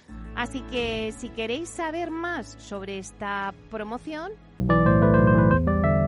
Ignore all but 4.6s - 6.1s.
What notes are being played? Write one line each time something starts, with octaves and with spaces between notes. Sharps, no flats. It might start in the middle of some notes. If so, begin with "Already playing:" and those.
Already playing: B1
E3 D5
A2 C5
A3 B4
C5
B1
C5
E3 B4
E2 C5
G3 D5
D3 E5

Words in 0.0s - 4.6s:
Así que si queréis saber más sobre esta promoción,